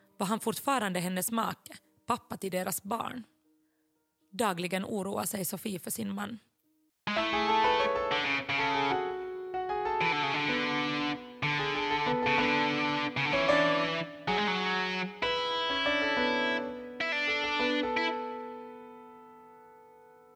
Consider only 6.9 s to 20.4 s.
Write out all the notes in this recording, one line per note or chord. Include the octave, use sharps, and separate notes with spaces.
G#3
A3 E4 E5
G#4 G#5
A4 A5
B4 B5
C#5 C#6
A4 A5
D3
C#3
C#3
A4 A5
G#4 G#5
F#4 F#5
F#4 F#5
G#4 G#5
A4 A5
E3
D3
C#3
D3
B3 B4
D3 A4
G#4
G#4
A4
B3 B4
C#3 A4
D3 B3 B4
C#3
D3
E3 C#4 C#5
D4 D5
F#3 G#4 G#5
G#3
F#3
E4 B4 B5
C#4 C#5
D4 D5
A4
B3 B4
E4
D4
A4
A4
B3 B4
A4
E4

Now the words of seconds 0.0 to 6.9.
var han fortfarande hennes make, pappa till deras barn. Dagligen oroar sig Sofie för sin man.